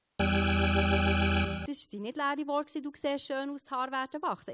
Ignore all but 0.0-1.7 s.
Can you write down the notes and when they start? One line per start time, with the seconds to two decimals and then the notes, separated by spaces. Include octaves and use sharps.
0.19 E2 G3 G5 G#5 E6 F#6